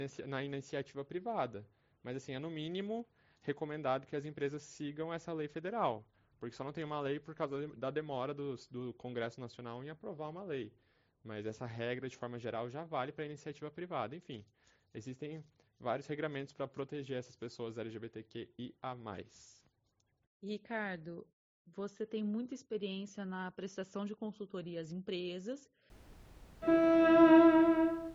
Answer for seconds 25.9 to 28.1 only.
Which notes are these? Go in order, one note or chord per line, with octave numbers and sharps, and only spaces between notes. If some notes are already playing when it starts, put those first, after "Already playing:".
E4